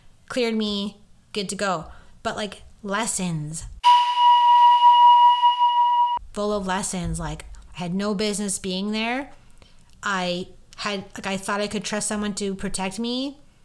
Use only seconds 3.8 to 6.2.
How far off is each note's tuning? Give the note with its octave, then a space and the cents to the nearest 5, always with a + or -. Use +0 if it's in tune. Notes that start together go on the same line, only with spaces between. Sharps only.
B5 -40